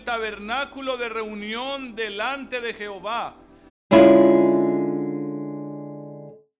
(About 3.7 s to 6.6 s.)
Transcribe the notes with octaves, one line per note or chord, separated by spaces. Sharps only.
D3 G#3 C#4 E4 F4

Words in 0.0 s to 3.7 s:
tabernáculo de reunión delante de Jehová,